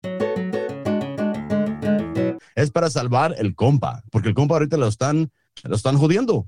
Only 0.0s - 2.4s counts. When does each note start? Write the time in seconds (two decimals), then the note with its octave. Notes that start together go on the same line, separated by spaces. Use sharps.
0.04 F#3
0.20 B3 F#4 A4 C#5
0.36 F#3
0.53 B3 F#4 A4 C#5
0.69 C#3
0.85 G#3 D4 F#4
1.01 C#3
1.18 G#3 D4 F#4
1.34 D2
1.50 D3 G#3
1.66 D2
1.82 D3 G#3
1.99 E2
2.15 B2 F#3